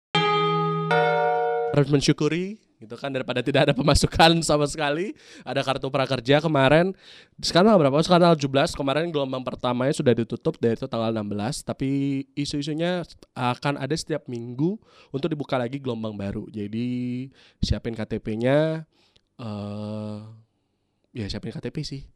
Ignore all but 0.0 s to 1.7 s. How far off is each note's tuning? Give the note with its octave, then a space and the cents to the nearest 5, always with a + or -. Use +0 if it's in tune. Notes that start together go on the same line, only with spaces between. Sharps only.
E3 -30 G#4 +0
A#4 +0 D5 +0 F#5 -30